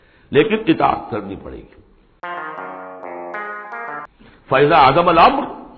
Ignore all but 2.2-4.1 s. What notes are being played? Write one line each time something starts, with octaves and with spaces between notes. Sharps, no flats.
F3
D#3
F#2
F2
G#3
A#3
D3